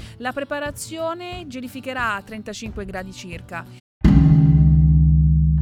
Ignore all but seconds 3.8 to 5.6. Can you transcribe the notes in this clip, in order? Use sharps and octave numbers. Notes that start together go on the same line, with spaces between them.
C#2 D#3